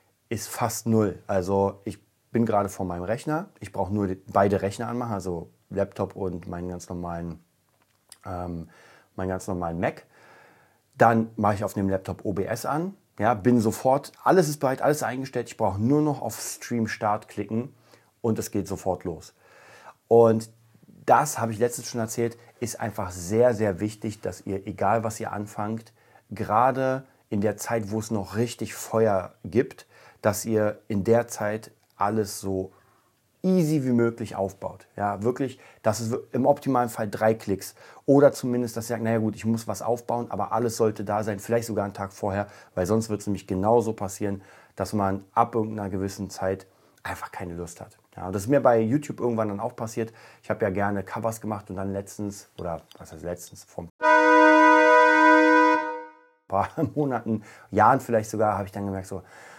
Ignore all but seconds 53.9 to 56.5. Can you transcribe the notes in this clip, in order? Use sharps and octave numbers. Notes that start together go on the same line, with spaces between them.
D#4 B4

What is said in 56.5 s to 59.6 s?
paar Monaten, Jahren vielleicht sogar, habe ich dann gemerkt so,